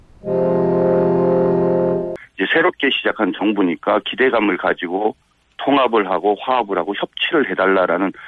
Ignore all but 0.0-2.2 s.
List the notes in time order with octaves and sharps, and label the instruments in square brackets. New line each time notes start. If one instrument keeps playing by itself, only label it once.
[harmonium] C3 F3 G#3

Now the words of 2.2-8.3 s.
이제 새롭게 시작한 정부니까 기대감을 가지고 통합을 하고 화합을 하고 협치를 해달라라는